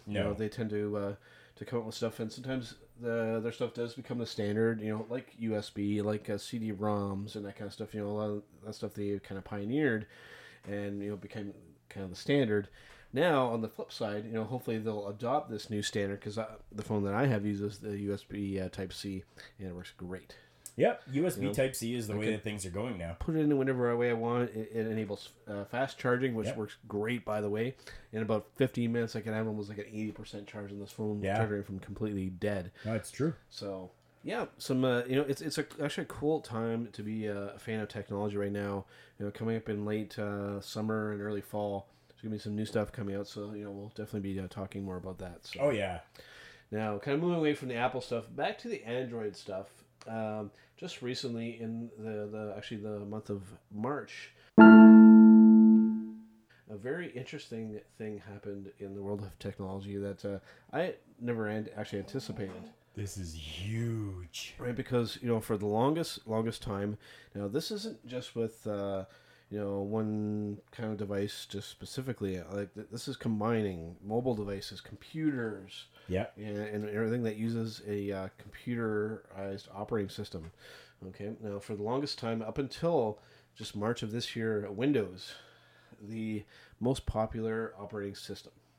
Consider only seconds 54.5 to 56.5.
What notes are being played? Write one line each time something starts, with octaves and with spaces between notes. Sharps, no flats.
A3 E4 A5 F6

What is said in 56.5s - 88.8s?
a very interesting thing happened in the world of technology that uh, I never an- actually anticipated this is huge. right because you know for the longest longest time now this isn't just with uh you know one kind of device just specifically like this is combining mobile devices computers Yeah. and, and everything that uses a uh, computerized operating system okay now for the longest time up until just march of this year windows the most popular operating system